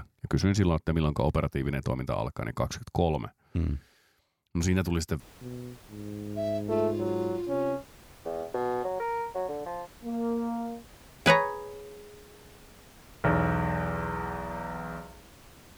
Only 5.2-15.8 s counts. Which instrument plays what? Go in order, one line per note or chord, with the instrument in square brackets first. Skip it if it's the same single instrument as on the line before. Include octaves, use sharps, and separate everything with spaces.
[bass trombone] B2
G#2
[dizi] E5
[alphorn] A3 [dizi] F4
[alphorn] F#3
[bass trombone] C3 [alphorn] C#4
[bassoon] E2
B2
F#3
A#4
F#3
D3
F3
[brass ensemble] A#3
[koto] G#4 B4 C#5 A#5
[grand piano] B1 E2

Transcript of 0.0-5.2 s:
Ja kysyin silloin, että milloin operatiivinen toiminta alkaa, niin 23. Mm, No siinä tuli sitten